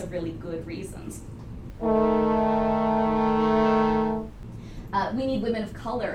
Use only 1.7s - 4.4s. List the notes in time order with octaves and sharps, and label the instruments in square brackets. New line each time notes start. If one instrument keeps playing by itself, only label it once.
[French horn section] D#3 A3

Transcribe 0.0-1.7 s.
of really good reasons.